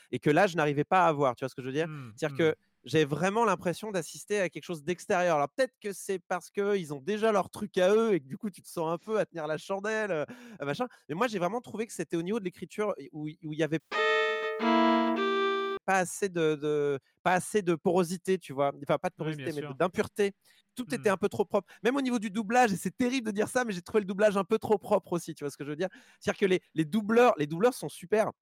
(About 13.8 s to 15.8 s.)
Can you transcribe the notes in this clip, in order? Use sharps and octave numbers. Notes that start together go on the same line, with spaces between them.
A4 D#5
A#3 E4
G4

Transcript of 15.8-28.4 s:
pas assez de, pas assez de porosité, tu vois. Enfin pas de porosité, mais d'impureté. Tout était mmh. un peu trop propre. Même au niveau du doublage, et c'est terrible de dire ça, mais j'ai trouvé le doublage un peu trop propre aussi. Tu vois ce que je veux dire? C'est-à-dire que les, les, doubleurs, les doubleurs sont super.